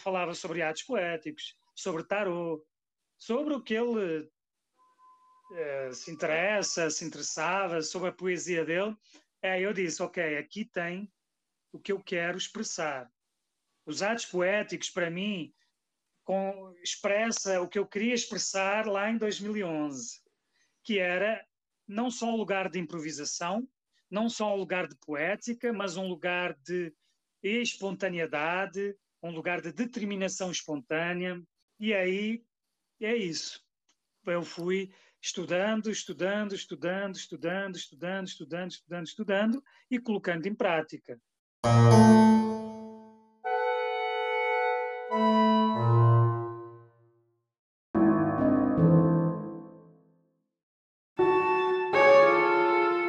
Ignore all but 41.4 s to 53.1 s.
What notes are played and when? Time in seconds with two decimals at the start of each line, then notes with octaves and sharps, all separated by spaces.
41.64 A#2
41.91 A3
43.45 A4 B4 F#5
45.11 A3 B5
45.75 A#2
47.95 G#1 E4
48.38 C4 D4 D#5
48.77 E3 A4 C5
51.19 F#4 A5
51.93 G#4 C#5 D5
52.25 F4 A4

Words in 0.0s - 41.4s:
falava sobre atos poéticos, sobre tarot, sobre o que ele uh, se interessa, se interessava, sobre a poesia dele. Aí eu disse, ok, aqui tem o que eu quero expressar. Os atos poéticos, para mim, com, expressa o que eu queria expressar lá em 2011, que era não só um lugar de improvisação, não só um lugar de poética, mas um lugar de espontaneidade, um lugar de determinação espontânea. E aí é isso. Eu fui estudando, estudando, estudando, estudando, estudando, estudando, estudando, estudando e colocando em prática.